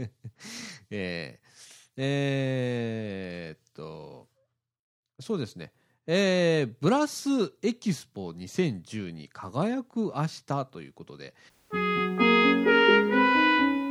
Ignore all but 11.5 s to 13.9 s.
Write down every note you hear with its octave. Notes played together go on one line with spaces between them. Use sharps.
F#3 G#4
F#3
A#3 G#4
C#4
G#4 A#4
G#3
C4 B4
D#4
C#4